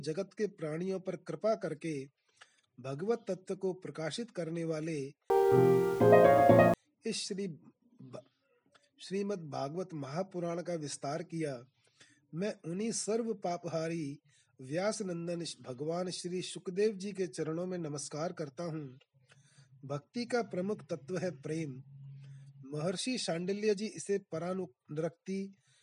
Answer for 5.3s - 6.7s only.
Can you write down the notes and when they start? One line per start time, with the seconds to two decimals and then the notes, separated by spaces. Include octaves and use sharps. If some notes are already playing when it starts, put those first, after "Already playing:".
Already playing: G4 A#4
5.51 C3 F3
6.00 A#2 F3 G#4 C5
6.12 C5 D#5
6.24 C#5 F5
6.38 C#5 F5
6.49 A#2 F3 C#5 F5
6.59 D#5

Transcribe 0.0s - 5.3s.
जगत के प्राणियों पर कृपा करके भगवत तत्व को प्रकाशित करने वाले